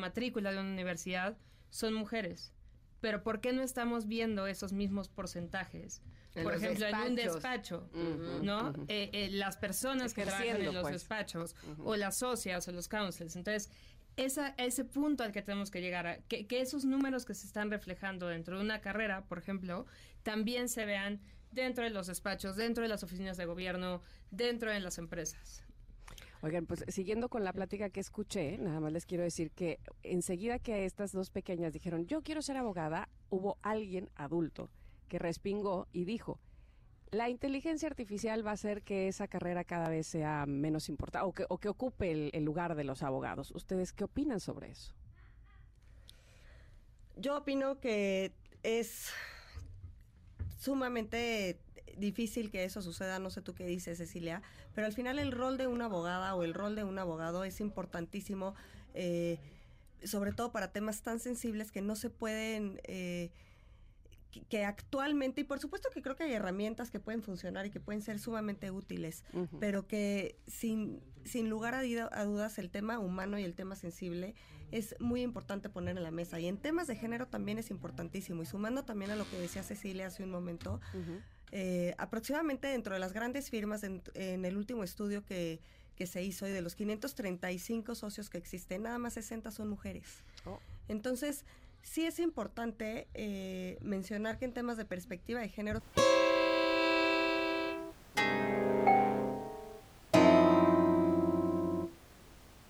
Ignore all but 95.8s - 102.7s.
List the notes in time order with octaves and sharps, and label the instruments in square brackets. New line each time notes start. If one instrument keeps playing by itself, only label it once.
[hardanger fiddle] E4 G4 [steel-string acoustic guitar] C5 C#5
[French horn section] G2 C3 G#3 [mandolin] A3 D#4 G#4
[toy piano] F#5 G5
[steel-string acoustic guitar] F#2 F3 C4 D#4 E4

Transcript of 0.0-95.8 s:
matrícula de una universidad son mujeres. Pero ¿por qué no estamos viendo esos mismos porcentajes? Por ejemplo, en un despacho, ¿no? Eh, eh, las personas que trabajan en los pues. despachos, o las socias, o los councils. Entonces, esa, ese punto al que tenemos que llegar, a, que, esos números que se están reflejando dentro de una carrera, por ejemplo, también se vean dentro de los despachos, dentro de las oficinas de gobierno, dentro de las empresas. Oigan, pues siguiendo con la plática que escuché, nada más les quiero decir que enseguida que estas dos pequeñas dijeron, yo quiero ser abogada, hubo alguien adulto que respingó y dijo, la inteligencia artificial va a hacer que esa carrera cada vez sea menos importante o que, o que ocupe el, lugar de los abogados. ¿Ustedes qué opinan sobre eso? Yo opino que es sumamente difícil que eso suceda, no sé tú qué dices, Cecilia, pero al final el rol de una abogada o el rol de un abogado es importantísimo, eh, sobre todo para temas tan sensibles que no se pueden... Eh, que, actualmente, y por supuesto que creo que hay herramientas que pueden funcionar y que pueden ser sumamente útiles, pero que sin, sin lugar a, dudas el tema humano y el tema sensible es muy importante poner en la mesa. Y en temas de género también es importantísimo. Y sumando también a lo que decía Cecilia hace un momento, eh, aproximadamente dentro de las grandes firmas, en, el último estudio que, que se hizo, y de los 535 socios que existen, nada más 60 son mujeres. Oh. Entonces, sí es importante eh, mencionar que en temas de perspectiva de género